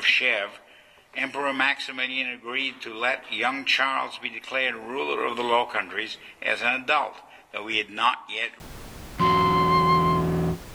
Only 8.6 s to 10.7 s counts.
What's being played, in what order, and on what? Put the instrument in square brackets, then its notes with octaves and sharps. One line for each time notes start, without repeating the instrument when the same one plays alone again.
[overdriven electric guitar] E2 F#3 [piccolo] C6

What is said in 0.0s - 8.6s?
of Chièvres, Emperor Maximilian agreed to let young Charles be declared ruler of the Low Countries as an adult, though he had not yet